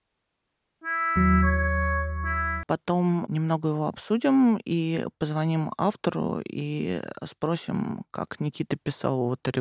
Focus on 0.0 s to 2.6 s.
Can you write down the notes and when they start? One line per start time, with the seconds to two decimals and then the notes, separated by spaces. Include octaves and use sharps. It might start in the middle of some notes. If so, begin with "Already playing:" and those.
0.84 E4
1.16 D#2 F#3
1.43 C#5
2.25 E4